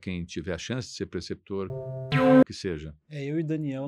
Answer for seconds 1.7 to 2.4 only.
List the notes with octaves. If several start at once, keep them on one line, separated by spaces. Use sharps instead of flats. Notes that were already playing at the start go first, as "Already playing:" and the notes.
Already playing: C3
D3 C4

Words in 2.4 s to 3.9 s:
que seja. É, eu e Daniel,